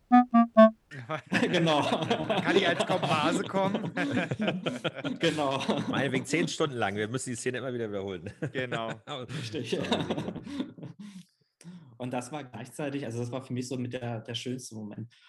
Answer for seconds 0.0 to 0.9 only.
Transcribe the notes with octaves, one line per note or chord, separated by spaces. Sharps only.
B3
A#3
A3